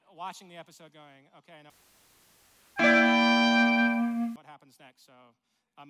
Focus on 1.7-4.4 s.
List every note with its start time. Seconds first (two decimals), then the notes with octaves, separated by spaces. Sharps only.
2.79 A#3 E4 D5 G5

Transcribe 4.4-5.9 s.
what happens next, so I'm